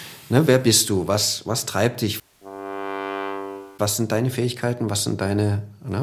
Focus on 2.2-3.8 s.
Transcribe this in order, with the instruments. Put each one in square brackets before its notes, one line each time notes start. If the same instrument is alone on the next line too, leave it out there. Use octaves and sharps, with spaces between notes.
[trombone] G2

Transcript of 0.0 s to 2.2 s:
Ne, wer bist du? Was, was treibt dich?